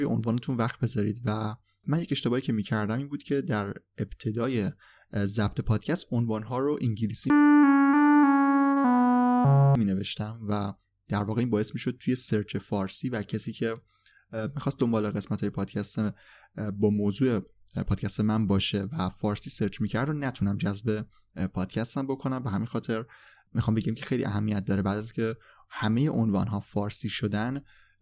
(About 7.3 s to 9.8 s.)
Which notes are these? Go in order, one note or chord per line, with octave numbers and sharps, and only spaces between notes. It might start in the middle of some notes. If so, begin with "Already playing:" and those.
Already playing: D4
C#4
D4
C#4
C#4
B3
C#3